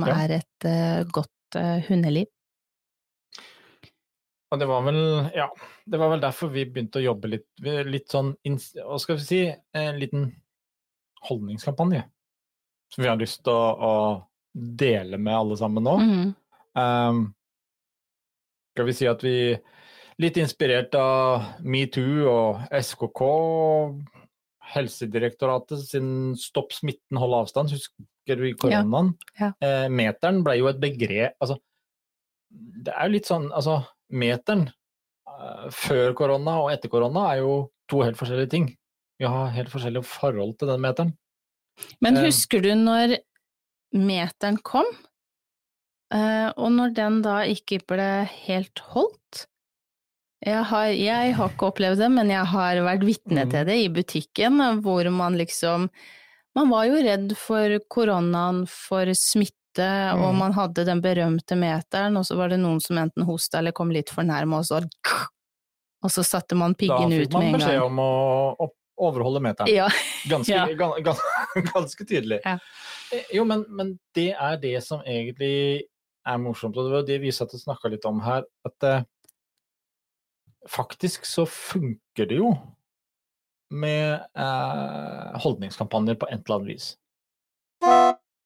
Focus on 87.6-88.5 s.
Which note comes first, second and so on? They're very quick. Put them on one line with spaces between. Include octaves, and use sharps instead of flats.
F4 B3 E5